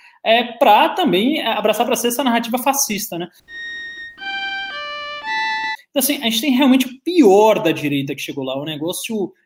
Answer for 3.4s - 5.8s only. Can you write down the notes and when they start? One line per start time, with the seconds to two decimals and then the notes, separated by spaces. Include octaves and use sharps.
3.52 A#6
4.20 G5 G6
4.73 D5
5.24 A5 B6